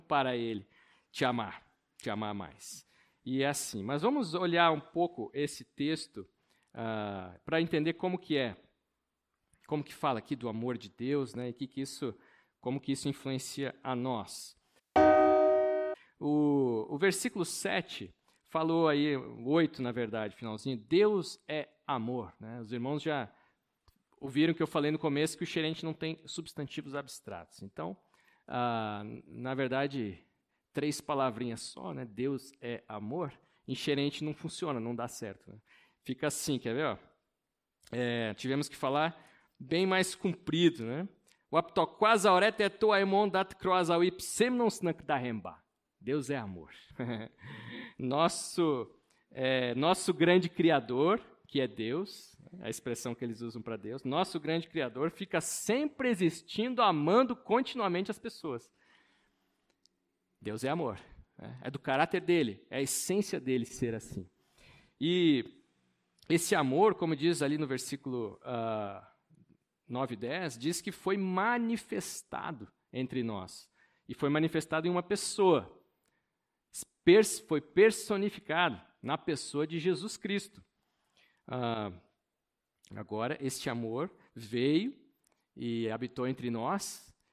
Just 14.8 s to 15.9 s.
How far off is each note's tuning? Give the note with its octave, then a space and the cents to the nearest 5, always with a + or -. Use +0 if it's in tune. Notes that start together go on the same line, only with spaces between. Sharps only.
D#4 +0 F#4 +35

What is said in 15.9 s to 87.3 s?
O, o versículo 7 falou aí, 8 na verdade, finalzinho, Deus é amor. Né? Os irmãos já ouviram que eu falei no começo que o xerente não tem substantivos abstratos. Então, ah, na verdade, três palavrinhas só, né? Deus é amor, em xerente não funciona, não dá certo. Né? Fica assim, quer ver? É, tivemos que falar bem mais comprido, né? O croazauip semnon snack da remba. Deus é amor. nosso, é, nosso grande Criador, que é Deus, a expressão que eles usam para Deus, nosso grande Criador fica sempre existindo, amando continuamente as pessoas. Deus é amor. Né? É do caráter dele, é a essência dele ser assim. E esse amor, como diz ali no versículo uh, ah, 9 e 10, diz que foi manifestado entre nós. E foi manifestado em uma pessoa. Foi personificado na pessoa de Jesus Cristo. Uh, agora, este amor veio e habitou entre nós,